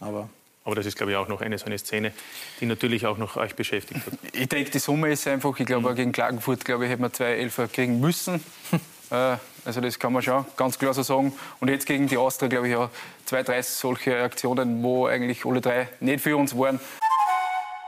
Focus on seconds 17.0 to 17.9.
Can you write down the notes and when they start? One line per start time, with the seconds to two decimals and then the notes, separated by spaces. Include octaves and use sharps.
17.02 A5
17.10 C6
17.18 G#5
17.27 F#5